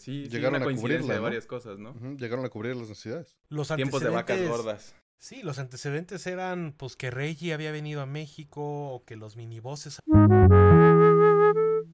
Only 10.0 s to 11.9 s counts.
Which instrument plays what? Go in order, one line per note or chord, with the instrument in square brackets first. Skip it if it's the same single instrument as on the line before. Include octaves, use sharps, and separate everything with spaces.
[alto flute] D#4
[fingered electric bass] G#2
[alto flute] F#4
[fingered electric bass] F#2
[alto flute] G#4
[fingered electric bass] E3
[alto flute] A4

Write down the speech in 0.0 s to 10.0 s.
Sí, sí, Llegaron una a coincidencia cubrirla, de ¿no? varias cosas, ¿no? Llegaron a cubrir las necesidades. Los Tiempos de vacas gordas. Sí, los antecedentes eran pues que Reggie había venido a México o que los minibosses